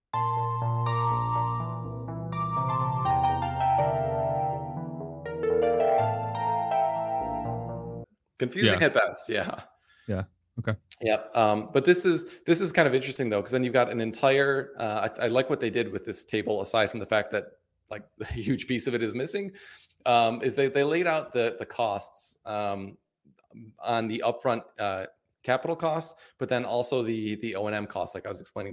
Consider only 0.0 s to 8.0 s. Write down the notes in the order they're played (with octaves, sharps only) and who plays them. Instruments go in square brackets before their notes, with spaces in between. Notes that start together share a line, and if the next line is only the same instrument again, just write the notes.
[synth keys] A#2 A5 C6
A#2
A#2
A#2 A#5 D6
A#1
A#2
E3
C2
E3
E3 A#5 D6
C3
A5 C6
C3
E2 G5 A#5
G5 A#5
E2
F5 A5
E2
E5 G5
D3 A#4 D5
E2
D3
E2
E3
E2
E2 A#4
A4
E2
D5 F5
E3
E5 G5
A2 F5 A5
A2
G5 A#5
A2
A2 E5 G5
E3
A#1
A#2
A#2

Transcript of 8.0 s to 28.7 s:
Confusing yeah. at best. Yeah. Yeah. Okay. Yeah. Um, but this is this is kind of interesting though, because then you've got an entire. Uh, I, I, like what they did with this table, aside from the fact that like a huge piece of it is missing. Um, is they they laid out the the costs um, on the upfront uh, capital costs, but then also the the O and M costs, like I was explaining